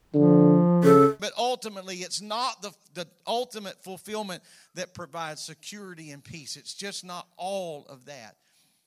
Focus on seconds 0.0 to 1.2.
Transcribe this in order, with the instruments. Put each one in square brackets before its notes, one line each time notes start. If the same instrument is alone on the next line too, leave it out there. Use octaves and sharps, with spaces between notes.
[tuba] D3 [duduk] F3
[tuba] C#3 [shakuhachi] A4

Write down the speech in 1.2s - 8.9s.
But ultimately, it's not the, the ultimate fulfillment that provides security and peace. It's just not all of that.